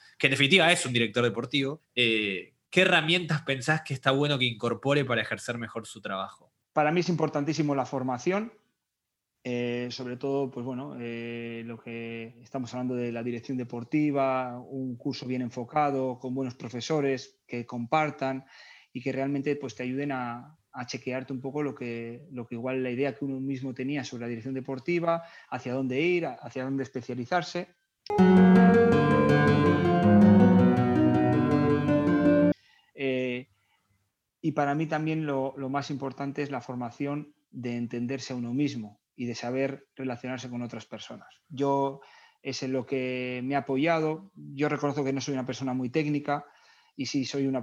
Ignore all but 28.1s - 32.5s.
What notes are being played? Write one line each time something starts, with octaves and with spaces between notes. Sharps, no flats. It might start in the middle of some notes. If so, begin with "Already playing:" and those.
Already playing: G#4
F#3
A#3
A#3
A#3
D3
D2
D3
D3
F3
F4
G#2
F#3
B3
B2
B2
D#4
B2
D3
D3
D3
D4
F3
D4